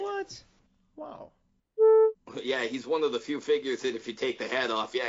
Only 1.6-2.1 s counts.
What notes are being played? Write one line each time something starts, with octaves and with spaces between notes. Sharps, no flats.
A4